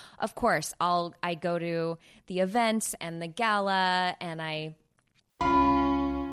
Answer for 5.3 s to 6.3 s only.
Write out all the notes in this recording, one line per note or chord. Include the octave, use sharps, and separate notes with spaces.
C#2 C#3 C#4 F4 B5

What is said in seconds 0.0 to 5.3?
of course, I'll I go to the events and the gala and I